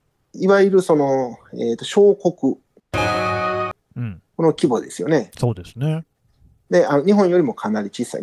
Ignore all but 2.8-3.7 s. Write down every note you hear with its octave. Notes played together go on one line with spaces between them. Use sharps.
G#2 F#3 F#4 D#5 G#5